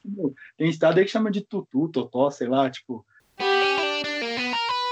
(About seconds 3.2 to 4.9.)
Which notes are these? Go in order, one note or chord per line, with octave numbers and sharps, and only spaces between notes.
B3 G4
C#4
E4
D4
D4
A#3
B3
A#4
B4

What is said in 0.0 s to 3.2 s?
que tem estado aí que chama de tutu, totó, sei lá, tipo...